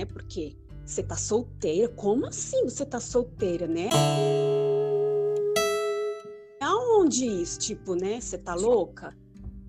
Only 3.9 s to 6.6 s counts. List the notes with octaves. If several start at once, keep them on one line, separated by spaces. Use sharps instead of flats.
D3 E4
G#4
E5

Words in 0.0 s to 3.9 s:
Porque você tá solteira? Como assim você tá solteira, né?